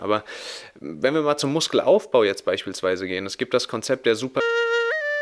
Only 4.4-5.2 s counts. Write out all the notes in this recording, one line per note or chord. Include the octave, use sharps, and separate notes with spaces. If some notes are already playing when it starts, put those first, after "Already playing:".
Already playing: A#4
D#5
D5